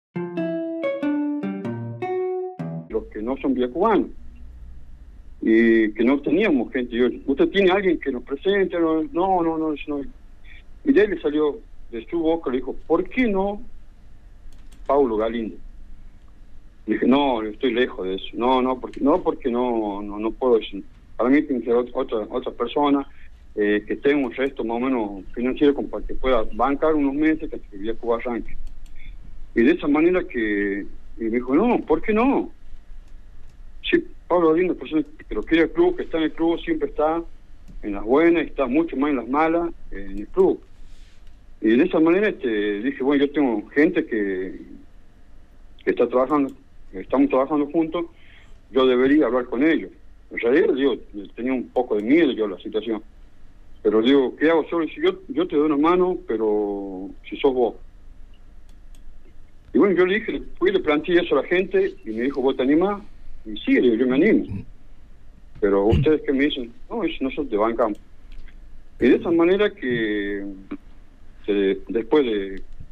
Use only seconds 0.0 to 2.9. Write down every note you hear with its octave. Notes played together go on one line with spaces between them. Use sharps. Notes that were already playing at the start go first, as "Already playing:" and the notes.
F3
E4
C#5
D4
G3
A#2
F#4
E2